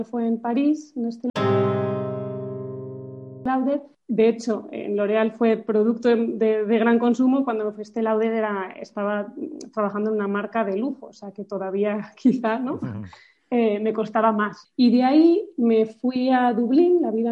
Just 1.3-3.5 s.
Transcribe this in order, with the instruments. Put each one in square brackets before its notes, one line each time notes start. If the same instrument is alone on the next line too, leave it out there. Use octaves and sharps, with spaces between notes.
[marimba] A2 G3 G4 [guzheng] C3 G#3 D#4